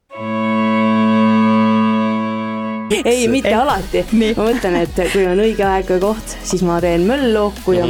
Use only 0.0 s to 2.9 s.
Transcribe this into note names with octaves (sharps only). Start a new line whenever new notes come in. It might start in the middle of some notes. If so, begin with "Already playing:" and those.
A2 E4 C#5